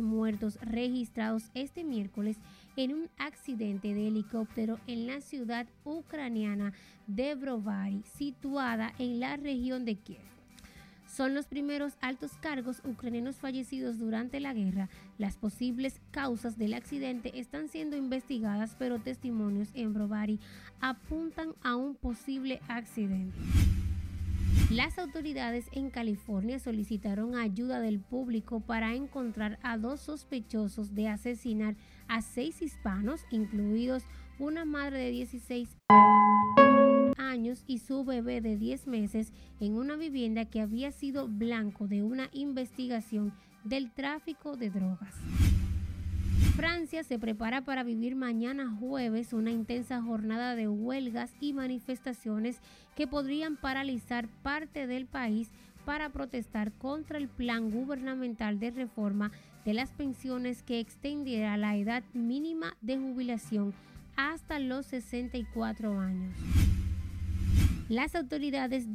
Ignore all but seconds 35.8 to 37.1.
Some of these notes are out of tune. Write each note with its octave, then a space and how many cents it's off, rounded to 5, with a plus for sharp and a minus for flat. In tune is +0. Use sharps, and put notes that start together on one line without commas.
G#3 +35 G#5 +0 B5 +40
A3 +25 C4 +0 C#5 +0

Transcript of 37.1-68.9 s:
años y su bebé de 10 meses, en una vivienda que había sido blanco de una investigación del tráfico de drogas. Francia se prepara para vivir mañana jueves una intensa jornada de huelgas y manifestaciones que podrían paralizar parte del país para protestar contra el plan gubernamental de reforma de las pensiones que extendiera la edad mínima de jubilación hasta los 64 años. Las autoridades